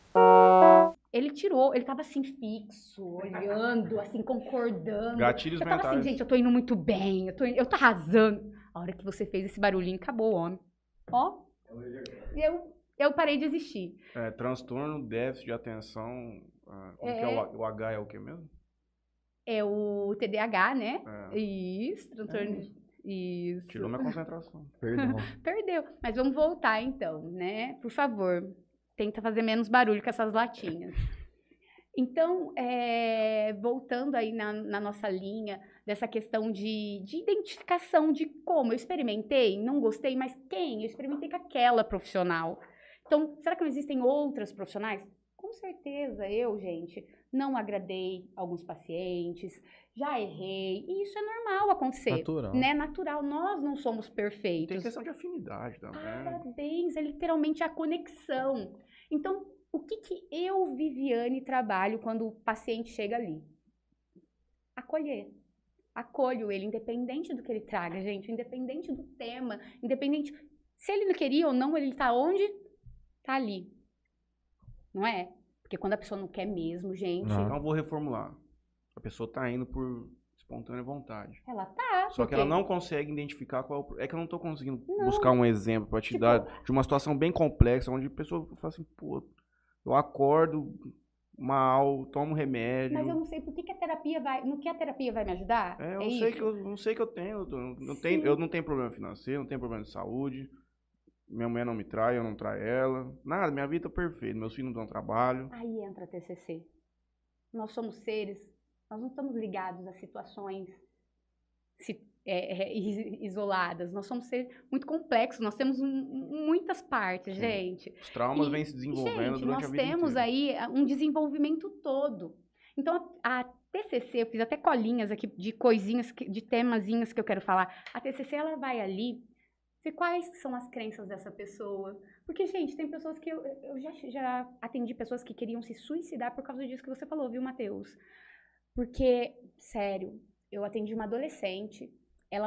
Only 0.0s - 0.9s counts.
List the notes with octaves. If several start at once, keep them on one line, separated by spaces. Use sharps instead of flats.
F#3 A#4
E4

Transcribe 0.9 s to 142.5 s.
ele tirou, ele tava assim fixo, olhando, assim, concordando. Gatilhos eu tava mentais. assim, gente, eu tô indo muito bem, eu tô, eu tô arrasando. A hora que você fez esse barulhinho, acabou o homem. Ó. Eu, eu parei de existir. É, transtorno, déficit de atenção. Ah, como é, que é o, o, H é o que mesmo? É o TDAH, né? É. Isso, transtorno. É. Isso. Tirou minha concentração. Perdão. Perdeu. Mas vamos voltar então, né? Por favor, tenta fazer menos barulho com essas latinhas. Então, é, voltando aí na, na, nossa linha dessa questão de, de, identificação de como eu experimentei, não gostei, mas quem? Eu experimentei com aquela profissional. Então, será que não existem outras profissionais? Com certeza, eu, gente, não agradei alguns pacientes, já errei, e isso é normal acontecer. Natural. Né? Natural, nós não somos perfeitos. Tem questão de afinidade também. Parabéns, é literalmente a conexão. Então, o que, que eu, Viviane, trabalho quando o paciente chega ali? Acolher. Acolho ele, independente do que ele traga, gente, independente do tema, independente. Se ele não queria ou não, ele está onde? Está ali. Não é? Porque quando a pessoa não quer mesmo, gente. Não, não vou reformular. A pessoa está indo por espontânea vontade. Ela tá. Só porque... que ela não consegue identificar qual é, é que eu não estou conseguindo não. buscar um exemplo para te tipo... dar de uma situação bem complexa onde a pessoa fala assim, pô, eu acordo mal, tomo remédio. Mas eu não sei por que, que a terapia vai. No que a terapia vai me ajudar? É, eu é sei que eu não sei que eu tenho. Eu não, tenho eu não tenho problema financeiro, não tenho problema de saúde. Minha mulher não me trai, eu não traio ela. Nada, minha vida é perfeita. Meus filhos não dão trabalho. Aí entra a TCC. Nós somos seres, nós não estamos ligados a situações é, é, isoladas. Nós somos seres muito complexos, nós temos muitas partes, Sim. gente. Os traumas e, vêm se desenvolvendo gente, durante a vida Nós temos inteira. aí ah, um desenvolvimento todo. Então, a, a TCC, eu fiz até colinhas aqui de coisinhas, de temazinhos que eu quero falar. A TCC, ela vai ali ver quais são as crenças dessa pessoa. Porque, gente, tem pessoas que eu, eu já, já atendi pessoas que queriam se suicidar por causa disso que você falou, viu, Matheus? Porque, sério, eu atendi uma adolescente ela